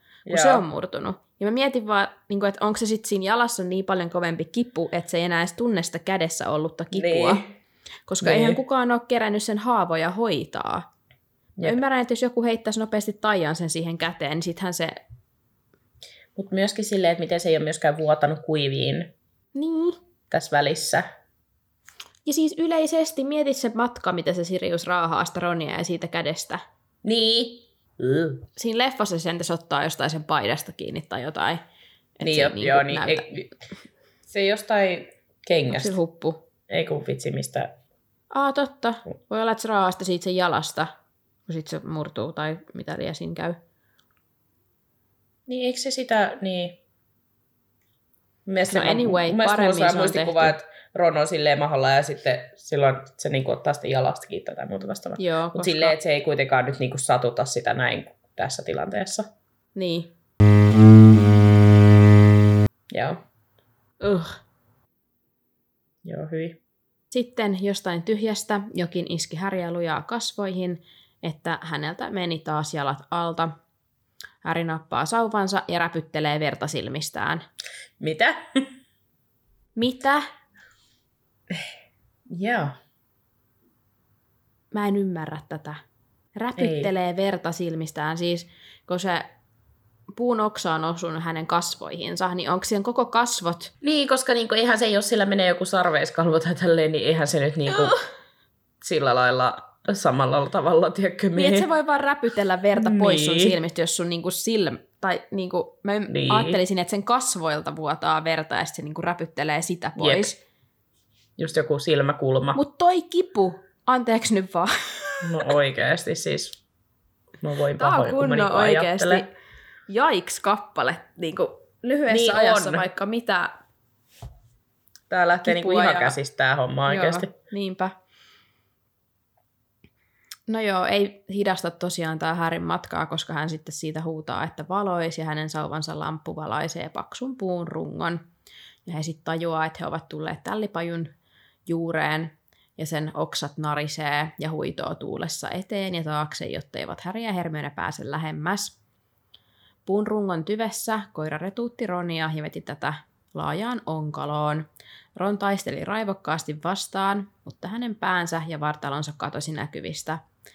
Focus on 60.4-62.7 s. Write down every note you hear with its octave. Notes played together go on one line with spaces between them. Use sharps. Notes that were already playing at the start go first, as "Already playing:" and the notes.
Already playing: G#2
A2
G#2